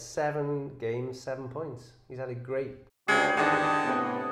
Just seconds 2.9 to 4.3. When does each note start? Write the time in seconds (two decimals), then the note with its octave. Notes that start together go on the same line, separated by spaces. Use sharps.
3.08 D2 G2 C#3 G#3 G4 G#4
3.37 E2 G#2 D3 D#3 D4 D#5 F#5
3.85 A2 C3 B3